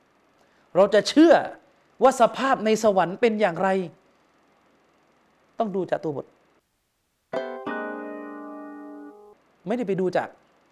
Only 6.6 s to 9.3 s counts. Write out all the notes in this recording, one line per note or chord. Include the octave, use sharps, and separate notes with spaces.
B3 G4 A4 C5 E5
G#3 A#3 C4 D4 D#5 D6 F#6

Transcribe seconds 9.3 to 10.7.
ไม่ได้ไปดูจาก